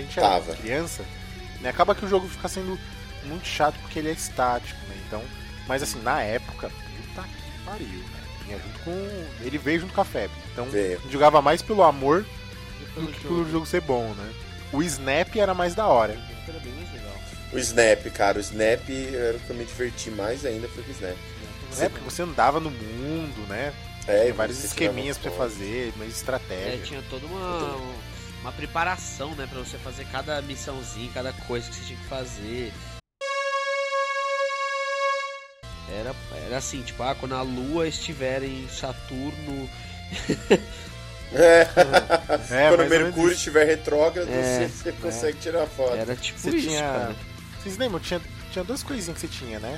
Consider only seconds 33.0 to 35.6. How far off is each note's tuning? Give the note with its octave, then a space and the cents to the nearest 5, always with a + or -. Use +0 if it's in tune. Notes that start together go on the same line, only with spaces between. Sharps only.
C#5 -10